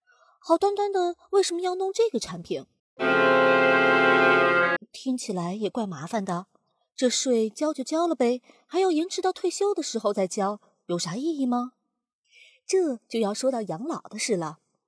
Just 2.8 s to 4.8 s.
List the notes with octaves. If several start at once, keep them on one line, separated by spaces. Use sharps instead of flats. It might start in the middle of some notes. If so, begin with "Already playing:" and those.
C#3 F3 A3 C4 F#4 C5
F3 C#4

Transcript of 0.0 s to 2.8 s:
好端端的，为什么要弄这个产品？